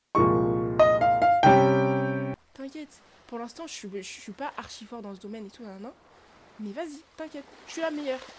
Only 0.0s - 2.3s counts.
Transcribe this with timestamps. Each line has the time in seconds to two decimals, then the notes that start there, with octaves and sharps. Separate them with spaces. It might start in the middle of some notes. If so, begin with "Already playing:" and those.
0.15 C2 A#2 F3 G#3 C#6
0.79 D#5
1.01 F5
1.22 F5
1.43 C3 G3 C#4 G5